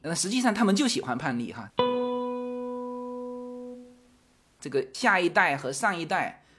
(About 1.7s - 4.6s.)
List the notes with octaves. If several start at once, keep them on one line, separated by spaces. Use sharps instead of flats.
B3 B4